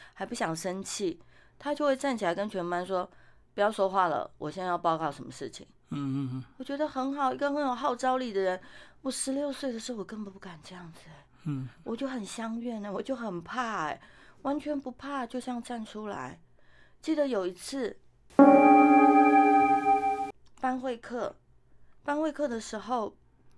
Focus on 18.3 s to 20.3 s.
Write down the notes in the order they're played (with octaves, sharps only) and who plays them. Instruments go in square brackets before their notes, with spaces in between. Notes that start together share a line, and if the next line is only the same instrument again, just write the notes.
[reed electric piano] C#4 D4 [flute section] G#4 G5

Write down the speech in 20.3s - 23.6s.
班会课，班会课的时候。